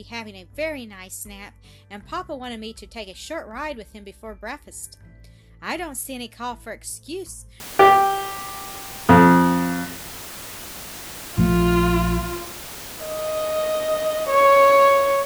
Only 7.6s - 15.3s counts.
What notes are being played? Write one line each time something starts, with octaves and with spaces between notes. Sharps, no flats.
G4
F2
A#1 F3 A3 F4
D#5
C#5